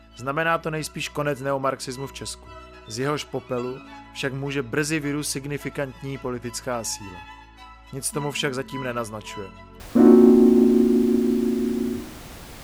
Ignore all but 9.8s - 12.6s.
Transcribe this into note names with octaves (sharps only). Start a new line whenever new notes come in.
A#3 C4 D4 D#4 F4 F#4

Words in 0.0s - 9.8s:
Znamená to nejspíš konec neomarxismu v Česku. Z jehož popelu však může brzy vyrůst signifikantní politická síla. Nic tomu však zatím nenaznačuje.